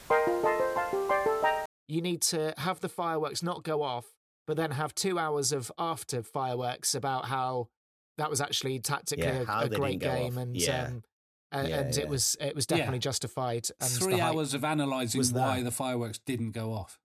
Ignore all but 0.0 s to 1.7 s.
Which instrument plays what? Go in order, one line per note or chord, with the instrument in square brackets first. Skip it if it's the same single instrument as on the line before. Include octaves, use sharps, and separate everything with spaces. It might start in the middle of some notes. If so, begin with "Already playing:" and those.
[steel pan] A#4 D#5 G5 C6
F4
A4 D#5 A5 C6
C5
F5 A5 C6
G4
D5 G5 C6
A4
D#5 G5 A#5